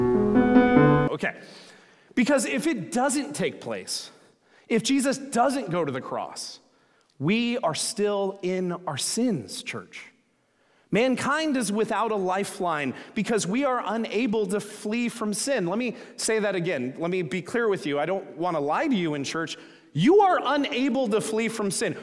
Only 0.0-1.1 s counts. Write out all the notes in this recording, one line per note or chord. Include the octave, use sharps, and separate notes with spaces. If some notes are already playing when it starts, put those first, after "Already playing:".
Already playing: B2
G#3
B3
B3
D3